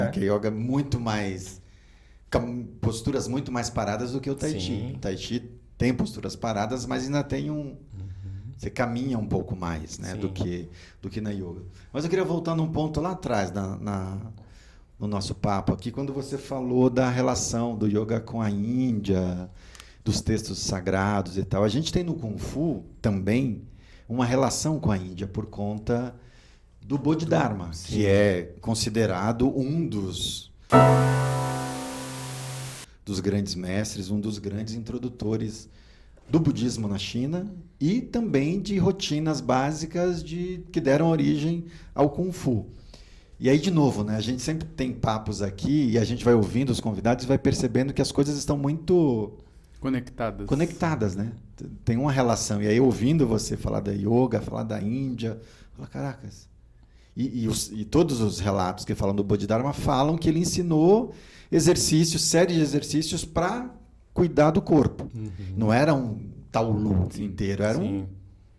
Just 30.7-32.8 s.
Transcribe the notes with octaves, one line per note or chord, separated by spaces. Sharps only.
C2 B3 A4 E5 A#5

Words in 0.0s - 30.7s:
é. né? Que a yoga é muito mais posturas muito mais paradas do que o tai chi. O tai chi tem posturas paradas, mas ainda tem um você caminha um pouco mais né, do, que, do que na yoga. Mas eu queria voltar num ponto lá atrás, na, na, no nosso papo aqui, quando você falou da relação do yoga com a Índia, dos textos sagrados e tal. A gente tem no Kung Fu também uma relação com a Índia por conta do Bodhidharma, Sim. que é considerado um dos,